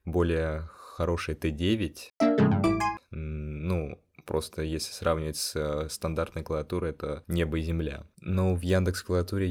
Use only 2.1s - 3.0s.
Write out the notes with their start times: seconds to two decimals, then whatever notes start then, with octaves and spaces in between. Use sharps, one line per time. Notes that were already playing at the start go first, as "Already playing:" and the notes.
2.20 A#3 D4 E5
2.38 A2 C#3 F3 G#3 A3
2.51 G2
2.64 A1 E4 D6 D7
2.80 G#5 C6 D#7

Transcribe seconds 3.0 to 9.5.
ну, Просто если сравнивать с э, стандартной клавиатурой, это небо и земля. Но в Яндекс клавиатуре